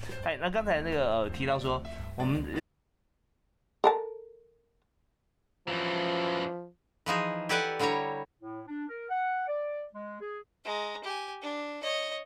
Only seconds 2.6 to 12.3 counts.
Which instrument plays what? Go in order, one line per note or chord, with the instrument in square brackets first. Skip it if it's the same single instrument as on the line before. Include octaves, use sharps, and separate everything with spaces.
[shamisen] A4 A#4 A5
[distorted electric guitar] F#2 E3 [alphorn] F3
[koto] E3 F3 D#4 G#4
G4 A4 B4 D5 F#5 G#5
D3 G3 E4 C#5 A#5
[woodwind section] A2
D4
A#4
F#5
D5
G#3
G#4
[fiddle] G#3 A#5
G4 G#5
D4
C#5 D#5